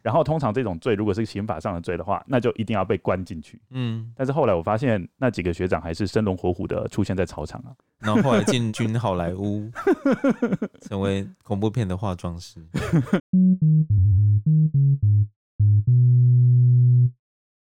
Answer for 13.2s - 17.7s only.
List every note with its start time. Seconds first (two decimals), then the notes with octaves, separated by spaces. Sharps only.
13.33 F#3
13.62 D#3
13.90 G#2
13.98 F#2
14.05 G#2
14.12 F#2
14.18 G#2
14.46 D#3
14.74 C#3
15.03 G#2
15.60 G#2
15.87 B2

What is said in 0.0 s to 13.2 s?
然后通常这种罪，如果是刑法上的罪的话，那就一定要被关进去。嗯。但是后来我发现，那几个学长还是生龙活虎的出现在操场啊。然后后来进军好莱坞，成为恐怖片的化妆师。